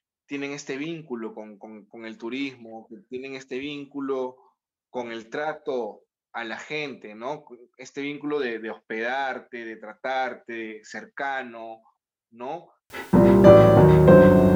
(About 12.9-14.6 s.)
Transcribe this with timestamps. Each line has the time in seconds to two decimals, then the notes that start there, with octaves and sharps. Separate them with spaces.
13.13 C2 A#2 G3
13.44 A1 A2 F#3 D5
13.76 D#2 D#3 F#3
14.08 G1 F#2 F#3 C5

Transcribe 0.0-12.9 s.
tienen este vínculo con, con, con, el turismo, tienen este vínculo con el trato a la gente, ¿no? Este vínculo de, hospedarte, de tratarte, cercano, ¿no?